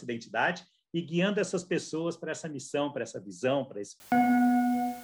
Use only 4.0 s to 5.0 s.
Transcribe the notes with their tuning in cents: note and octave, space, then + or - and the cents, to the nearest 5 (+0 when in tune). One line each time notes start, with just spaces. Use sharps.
B3 +0 F#5 -30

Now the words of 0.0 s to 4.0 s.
identidade, e guiando essas pessoas para essa missão, para essa visão, para esse